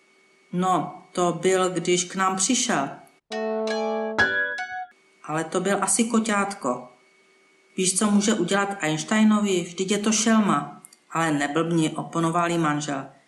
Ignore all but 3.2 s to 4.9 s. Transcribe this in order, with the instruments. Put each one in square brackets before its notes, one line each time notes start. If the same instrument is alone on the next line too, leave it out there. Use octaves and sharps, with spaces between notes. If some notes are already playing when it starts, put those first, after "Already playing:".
[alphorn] A3 [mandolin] F#4
[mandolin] D5 G#5
[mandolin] B4 D5 F6 [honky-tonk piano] G#6
[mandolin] F#5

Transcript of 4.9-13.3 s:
ale to byl asi koťátko. Víš, co může udělat Einsteinovi? Vždyť je to šelma. Ale neblbni, oponovali manžel.